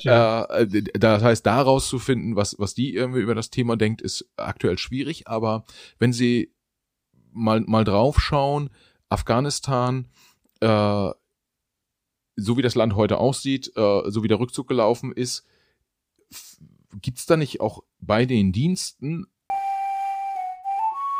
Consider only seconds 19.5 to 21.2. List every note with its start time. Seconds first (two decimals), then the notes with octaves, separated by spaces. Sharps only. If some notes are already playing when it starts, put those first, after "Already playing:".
Already playing: G5
20.36 F#5
20.65 G5
20.79 A5
20.93 C#6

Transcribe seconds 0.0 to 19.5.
Ja. Äh, das heißt, da rauszufinden, was was die irgendwie über das Thema denkt, ist aktuell schwierig. Aber wenn Sie mal mal draufschauen, Afghanistan. Äh, so wie das Land heute aussieht, äh, so wie der Rückzug gelaufen ist, gibt's da nicht auch bei den Diensten